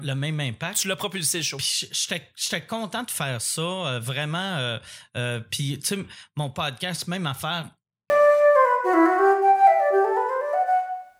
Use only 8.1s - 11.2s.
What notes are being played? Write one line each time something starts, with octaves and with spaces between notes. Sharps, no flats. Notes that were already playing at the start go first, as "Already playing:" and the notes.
Already playing: D5
C5
B4
F#4
E4
F#4
G4
G5
G5
E5
D5
G4
A4
B4
C5
D5
F#5
F#5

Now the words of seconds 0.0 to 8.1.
le même impact. Tu l'as propulsé le show. J'étais content de faire ça, euh, vraiment. euh, euh, puis tu sais, mon podcast, même affaire,